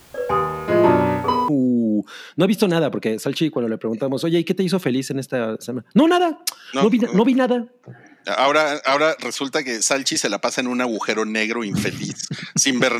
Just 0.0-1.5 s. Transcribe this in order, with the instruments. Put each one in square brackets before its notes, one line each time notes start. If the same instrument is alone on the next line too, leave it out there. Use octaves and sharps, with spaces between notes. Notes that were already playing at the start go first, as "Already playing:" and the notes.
[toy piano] B4 D5
[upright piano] D#2 [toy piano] G#5 C6 D#6
[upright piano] A2 F3 G#3
[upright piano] F#2 B2 D4 [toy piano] A5 A#5
[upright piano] B3 B5 [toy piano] G#4 A#4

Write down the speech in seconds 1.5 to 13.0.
No ha visto nada porque Salchi cuando le preguntamos, oye, ¿y qué te hizo feliz en esta semana? No, nada. No, No, vi, no. no vi nada. Ahora, ahora resulta que Salchi se la pasa en un agujero negro infeliz, sin ver